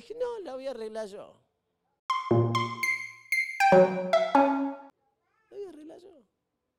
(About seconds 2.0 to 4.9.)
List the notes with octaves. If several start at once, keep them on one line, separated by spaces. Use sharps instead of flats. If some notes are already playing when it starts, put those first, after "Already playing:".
C6
A#2
C6
C7
C7
G5
F#3
E5
C#4